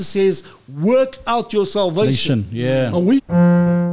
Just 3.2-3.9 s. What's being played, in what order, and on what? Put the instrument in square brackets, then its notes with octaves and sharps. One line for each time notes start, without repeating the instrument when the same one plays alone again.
[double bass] F3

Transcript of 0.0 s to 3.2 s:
says, work out your salvation. Nation, yeah. And we